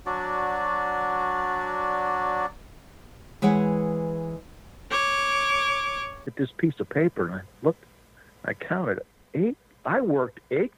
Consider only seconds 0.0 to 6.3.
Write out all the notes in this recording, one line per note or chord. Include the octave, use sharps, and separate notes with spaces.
F#3 D4 F#4 D5
E3 G#3 B4 C#5 F#5
C#5 D6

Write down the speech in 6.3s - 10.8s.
at this piece of paper and I looked, I counted eight. I worked eight